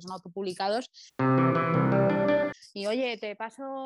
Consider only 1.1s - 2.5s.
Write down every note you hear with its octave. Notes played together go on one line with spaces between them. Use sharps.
C3
E3
E3
C2
G3
D4
D4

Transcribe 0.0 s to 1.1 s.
son autopublicados